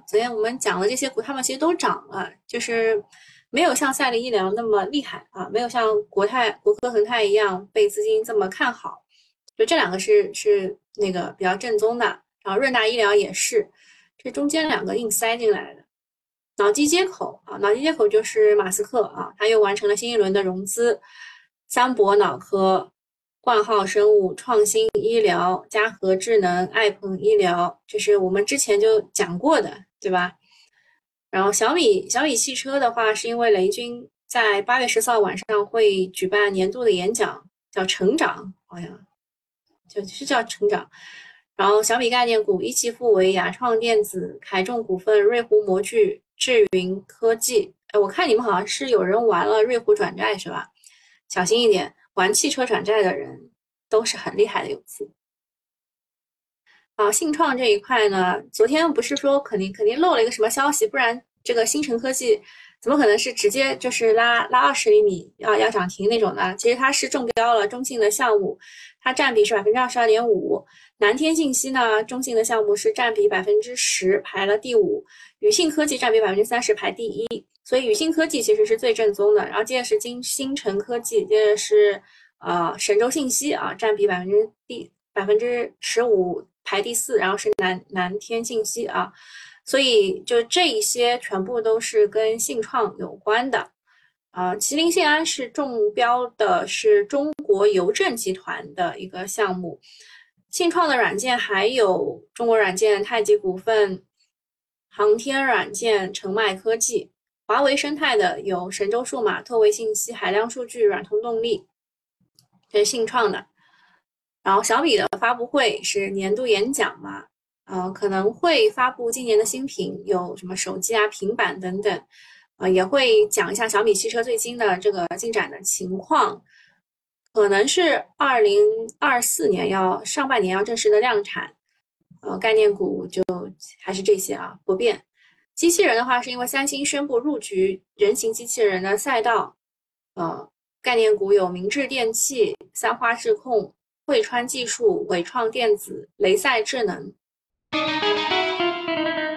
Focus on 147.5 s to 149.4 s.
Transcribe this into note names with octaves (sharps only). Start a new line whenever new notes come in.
D4 D#4
D#4
E4 G#4
D#4
E4 F#4
F4
E4
D#4
E4
D#4